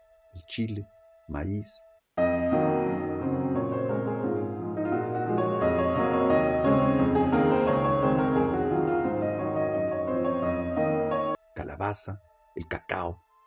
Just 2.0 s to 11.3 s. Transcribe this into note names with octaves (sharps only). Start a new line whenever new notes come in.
F2 D#5
D#3 F#3 A#3
F#2
C#3 F#3 C4
A#2 C#5
C5
G#3 C4 A#4
G#4
G#2 F4
F3 G#3
D#4
F4
A#2 F#4
F#4
F3 G#3
C#5
F2 D#5
C#5
C3 F#3 A#3 D#5
C#5
D#2 D#5
C#3 G#3 C4 C#5
F2
G#4
D#3 A#3 A#4
C5
C#2 C#5
C#5
C3 D#3 G#3 C4 C5
A#4
F2 G#4
F#4
D#3 F#3 F4
F4
G#2 C5
D#5
D#3 F#3 C#5
D#5
F#2 D#5
C#5
F3 C4 C5
C#5
F2 D#5
D#3 A#3 D#5
C#5